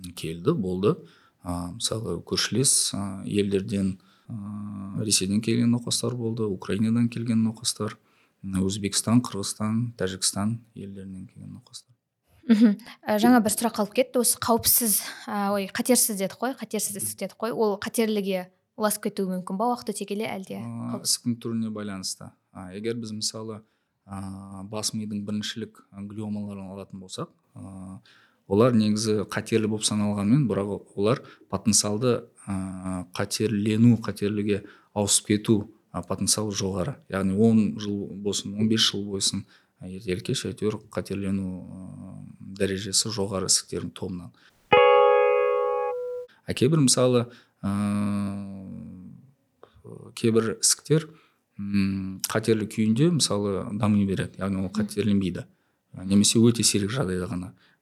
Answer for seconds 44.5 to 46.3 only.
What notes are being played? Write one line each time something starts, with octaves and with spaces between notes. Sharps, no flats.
G#4 B4 C#5